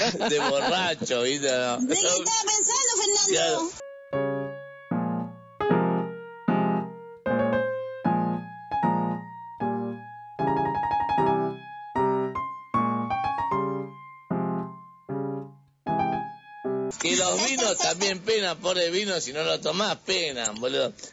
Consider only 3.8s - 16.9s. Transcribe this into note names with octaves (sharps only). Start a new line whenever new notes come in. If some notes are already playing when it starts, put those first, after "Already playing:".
Already playing: C#5
C#3 G3 C#5
A#2 F3 G#3
G#4
C3 F3 G#3 A#4
C3 F3 G#3
A#2 G#3 C5
C#5
C5
A#2 F3 G#3 G#5
G#5
A#2 F3 G#3 A#5
A#2 G3 G#5
C#3 E3 G3 G#5
A#5
G#5
A#5
G#5
A#5
G#5
A#5
G#5
C3 E3 G3 A#5
G#5
C3 G3 A#5
C6
A#2 G#3 C#6
G5
G#5
A#5
C#3 G3 C6
C3 F3 G#3
C#3 G3
C3 E3 G#3 G#5
G5
G#5
C3 G3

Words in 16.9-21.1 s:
Que los vinos también penan, por el vino, si no lo tomás, penan, boludo.